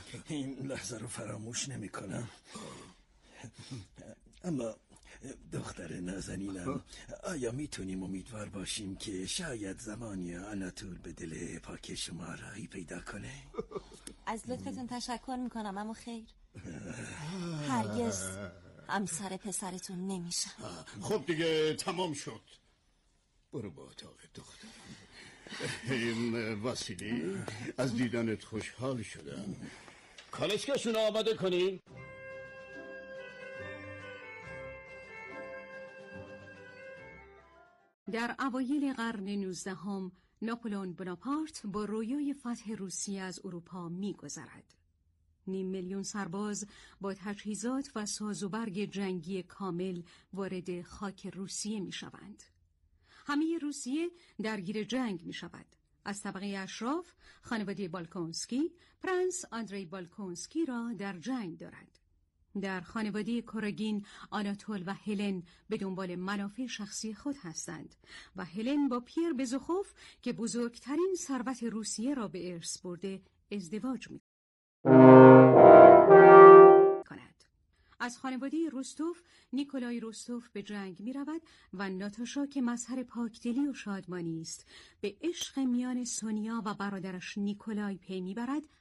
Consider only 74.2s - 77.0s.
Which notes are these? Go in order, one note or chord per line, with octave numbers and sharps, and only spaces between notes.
C3 D#3
F#2 B2 D#3 G3 E4 F4
D#3 F3 C#4 G4